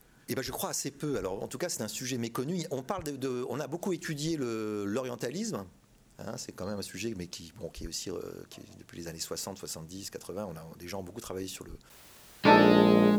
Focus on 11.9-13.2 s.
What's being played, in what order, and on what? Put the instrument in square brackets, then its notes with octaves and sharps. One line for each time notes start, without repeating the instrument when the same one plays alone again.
[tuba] A#1 [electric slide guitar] G#3 [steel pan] D4 D#4 A4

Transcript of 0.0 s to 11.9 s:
Eh ben, je crois assez peu. Alors, en tout cas, c'est un sujet méconnu. On, parle de, on a beaucoup étudié l'orientalisme, Hein, c'est quand même un sujet mais qui, bon, qui est aussi, euh, depuis les années 60, 70, 80, on a, des gens beaucoup travaillé sur le,